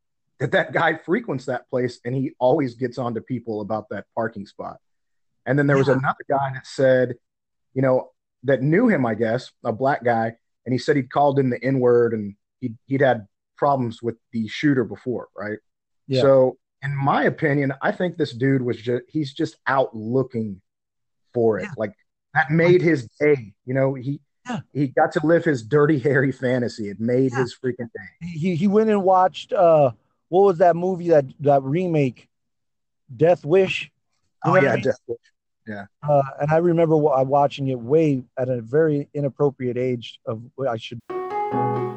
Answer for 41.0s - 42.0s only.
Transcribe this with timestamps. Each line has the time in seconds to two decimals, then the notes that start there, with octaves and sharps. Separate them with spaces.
41.10 F#4
41.30 G#4
41.51 B2 G#3 B3 G#4
41.76 F#4